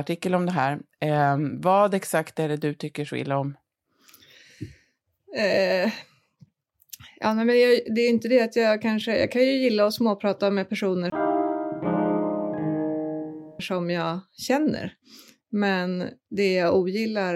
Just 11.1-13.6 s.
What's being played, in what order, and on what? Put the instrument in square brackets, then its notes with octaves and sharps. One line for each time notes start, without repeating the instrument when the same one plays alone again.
[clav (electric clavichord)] D#4 E4 G4 F5
F3 G#3 D4 D#4
D#3 G#5